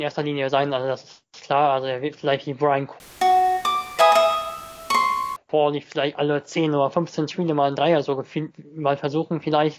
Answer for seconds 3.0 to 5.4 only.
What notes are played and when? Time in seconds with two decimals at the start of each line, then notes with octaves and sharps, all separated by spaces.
3.21 F#4
3.65 D6
3.99 B4 E5 G#5 D#6
4.12 E5 D#6
4.90 C6 C#6